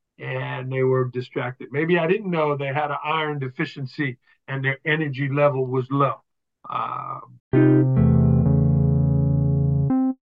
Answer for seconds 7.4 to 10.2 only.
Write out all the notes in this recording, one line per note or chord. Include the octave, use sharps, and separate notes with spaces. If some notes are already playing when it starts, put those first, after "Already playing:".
C3 D#4 F4 G4
E2 A3
C#3
C4